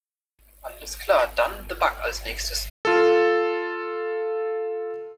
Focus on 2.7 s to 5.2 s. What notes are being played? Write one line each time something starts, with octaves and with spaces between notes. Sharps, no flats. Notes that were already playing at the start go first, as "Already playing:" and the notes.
F4 A4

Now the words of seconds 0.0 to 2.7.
Alles klar, dann The Bug als nächstes.